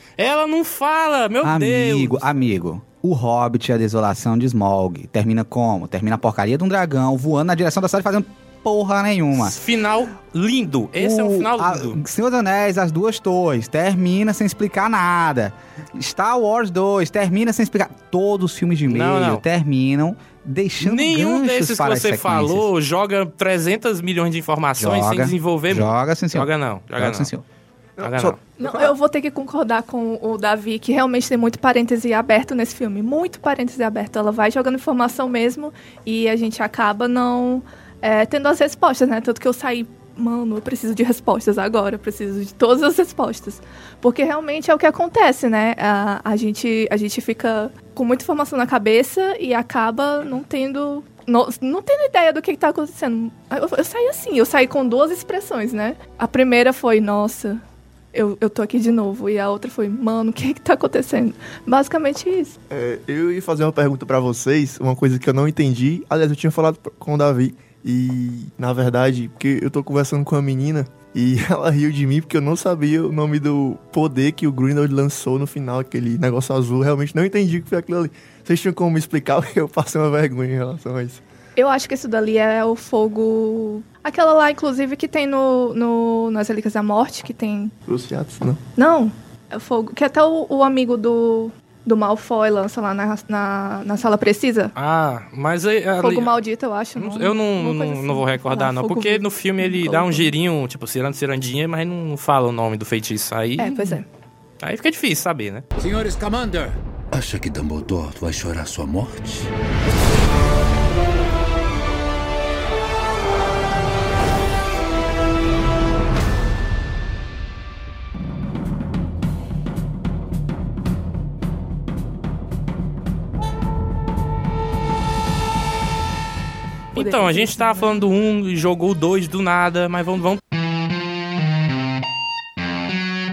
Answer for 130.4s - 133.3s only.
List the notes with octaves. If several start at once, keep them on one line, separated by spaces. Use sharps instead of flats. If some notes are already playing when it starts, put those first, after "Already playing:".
E3
F3
D#3
C3
A#5
F2
F#3